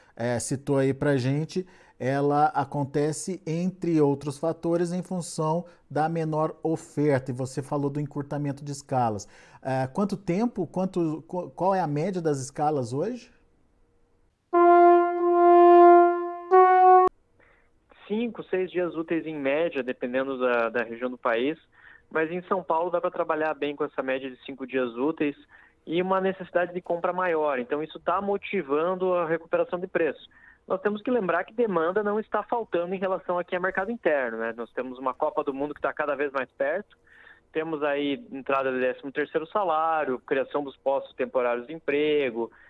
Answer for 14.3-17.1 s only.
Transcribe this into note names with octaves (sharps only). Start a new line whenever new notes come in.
F4
F4
F#4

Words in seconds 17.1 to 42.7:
Cinco, seis dias úteis em média, dependendo da, da região do país. Mas em São Paulo dá para trabalhar bem com essa média de cinco dias úteis e uma necessidade de compra maior. Então isso está motivando a recuperação de preço. Nós temos que lembrar que demanda não está faltando em relação aqui ao mercado interno. Né? Nós temos uma Copa do Mundo que está cada vez mais perto, temos aí entrada do 13 terceiro salário, criação dos postos temporários de emprego,